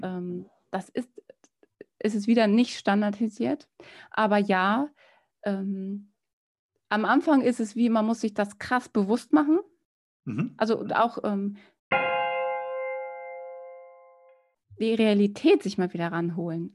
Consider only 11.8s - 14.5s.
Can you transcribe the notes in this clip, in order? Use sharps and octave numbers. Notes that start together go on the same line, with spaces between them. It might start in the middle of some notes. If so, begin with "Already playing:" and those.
C5 F5 G#5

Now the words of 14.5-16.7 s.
die Realität sich mal wieder ranholen.